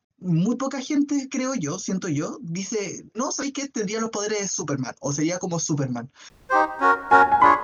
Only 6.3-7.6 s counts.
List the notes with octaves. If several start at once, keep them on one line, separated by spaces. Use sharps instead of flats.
D#4 G4 C5
C#4 F#4 A#4
C#4 F#4 A#4 G#5
G#5
G#5
D4 F4 G#4 C#5 B5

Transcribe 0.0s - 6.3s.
muy poca gente, creo yo, siento yo, dice, no, ¿sabes qué? Tendría los poderes de Superman, o sería como Superman.